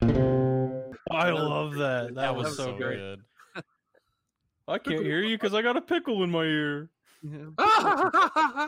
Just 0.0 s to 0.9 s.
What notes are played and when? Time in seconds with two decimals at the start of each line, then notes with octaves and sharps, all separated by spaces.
0.02 A#2
0.08 D3
0.15 C3